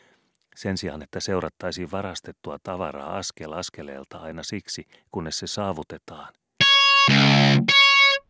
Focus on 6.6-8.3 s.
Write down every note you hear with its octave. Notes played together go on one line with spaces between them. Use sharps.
C#5
C#2
C#5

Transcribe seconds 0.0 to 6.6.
Sen sijaan, että seurattaisiin varastettua tavaraa askel askeleelta aina siksi, kunnes se saavutetaan,